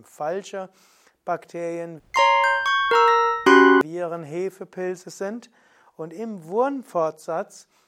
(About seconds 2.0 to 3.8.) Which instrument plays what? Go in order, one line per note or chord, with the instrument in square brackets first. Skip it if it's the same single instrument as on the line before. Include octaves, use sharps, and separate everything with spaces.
[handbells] C#5 A#5 C6 C7
G6
C#6 G6
A#4 A#5 E6
A#6
C#4 F#4 G4 B5 C6 F#6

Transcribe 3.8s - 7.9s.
Viren, Hefepilze sind. Und im Wurmfortsatz